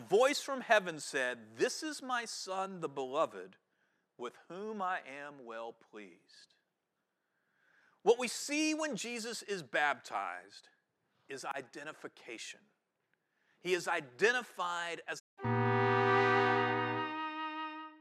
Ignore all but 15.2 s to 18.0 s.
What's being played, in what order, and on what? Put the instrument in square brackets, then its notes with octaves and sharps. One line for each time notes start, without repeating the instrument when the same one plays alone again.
[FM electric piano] A#2 [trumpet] B3 [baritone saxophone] D#4 [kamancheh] G4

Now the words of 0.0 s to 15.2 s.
voice from heaven said, This is my Son, the beloved, with whom I am well pleased. What we see when Jesus is baptized is identification. He is identified as